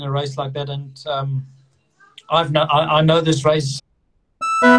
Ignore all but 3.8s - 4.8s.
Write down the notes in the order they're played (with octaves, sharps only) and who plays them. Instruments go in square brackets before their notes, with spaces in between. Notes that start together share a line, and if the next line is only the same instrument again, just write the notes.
[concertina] E6
[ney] B3 [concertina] B4 E5